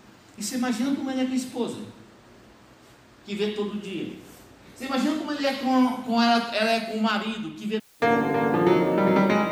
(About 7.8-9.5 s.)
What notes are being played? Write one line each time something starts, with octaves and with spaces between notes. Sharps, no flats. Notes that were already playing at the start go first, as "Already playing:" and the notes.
A1 G2 D3 A#3
A#3
F3
F2 D3 F3 F#3 A#3 D#4
G3
F#3
G3
G#3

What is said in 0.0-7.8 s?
E você imagina como ele é com a esposa, que vê todo dia. Você imagina como ele é com, com ela, ela é com o marido, que vê